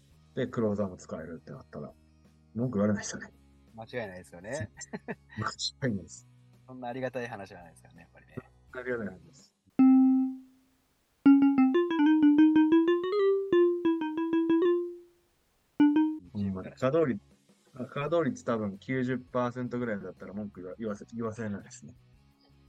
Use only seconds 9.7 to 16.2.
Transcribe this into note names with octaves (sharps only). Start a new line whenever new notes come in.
C4
C#4
C#4
C4
F4
E4
D4
D#4
D4
D#4
D#4
E4
F4
F#4
G#4
G4
F4
E4
D#4
E4
E4
E4
F#4
F4
D4
D#4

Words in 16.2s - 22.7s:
稼働率、あ稼働率多分90%ぐらいだったら文句言わせ、言わせないですね。